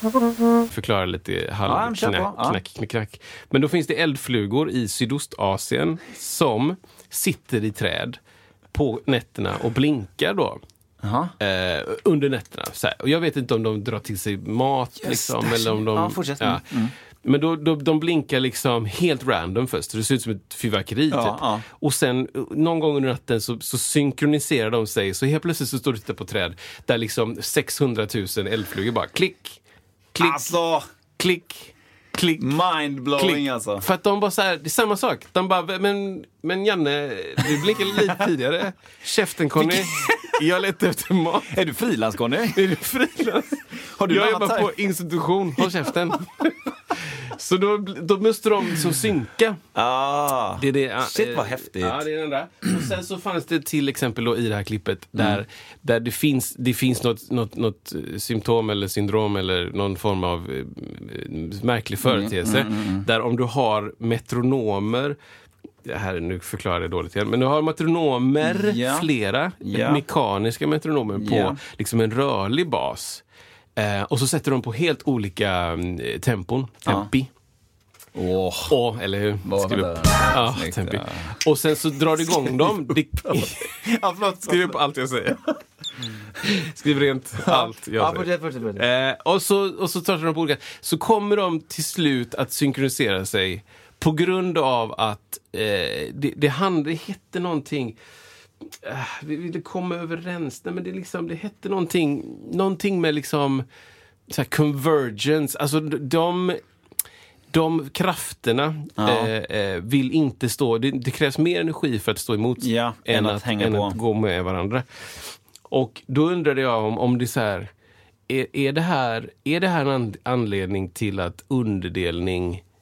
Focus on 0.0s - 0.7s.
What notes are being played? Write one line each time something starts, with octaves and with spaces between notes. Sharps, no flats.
A3
C4
A#3
A#3